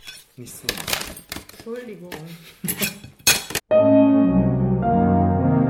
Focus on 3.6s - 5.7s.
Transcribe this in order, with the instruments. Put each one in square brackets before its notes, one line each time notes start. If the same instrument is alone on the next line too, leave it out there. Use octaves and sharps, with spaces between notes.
[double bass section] A2 A3 C#4 [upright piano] D#5
[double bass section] C2 C3 F#3
[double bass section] F#2 D#3 A#3 [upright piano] F5
[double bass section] C3 D#3 A#3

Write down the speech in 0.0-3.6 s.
nicht so. Entschuldigung.